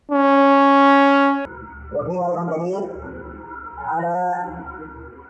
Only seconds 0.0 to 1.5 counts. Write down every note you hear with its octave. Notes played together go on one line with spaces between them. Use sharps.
C#4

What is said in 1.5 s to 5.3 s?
وفيه أيضا دليل على